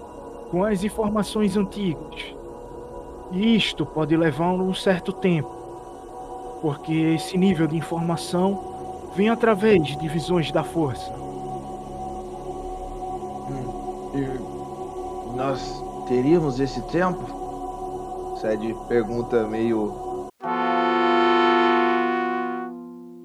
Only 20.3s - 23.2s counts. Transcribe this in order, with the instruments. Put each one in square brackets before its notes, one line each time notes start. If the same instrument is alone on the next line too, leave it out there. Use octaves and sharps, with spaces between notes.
[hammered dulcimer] F3 [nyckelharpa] B3 F4 [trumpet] F#4 [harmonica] A4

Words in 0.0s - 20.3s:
com as informações antigas. E isto pode levar um certo tempo, porque esse nível de informação vem através de visões da força. E nós teríamos esse tempo? Sed pergunta meio